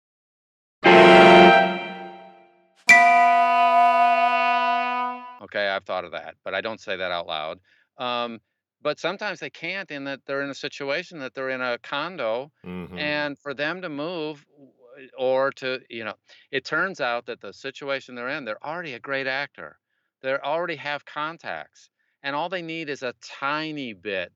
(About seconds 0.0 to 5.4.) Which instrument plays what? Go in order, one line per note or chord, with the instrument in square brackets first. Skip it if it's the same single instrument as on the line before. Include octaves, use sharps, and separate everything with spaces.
[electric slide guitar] F#3 F4 A4 [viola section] A#4 E5 F5 [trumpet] G5
[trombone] B3 [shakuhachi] F5 [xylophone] B6 D7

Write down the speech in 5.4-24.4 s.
Okay I've thought of that but I don't say that out loud um, but sometimes they can't in that they're in a situation that they're in a condo Mhm. and for them to move or to you know it turns out that the situation they're in they're already a great actor. They already have contacts and all they need is a tiny bit.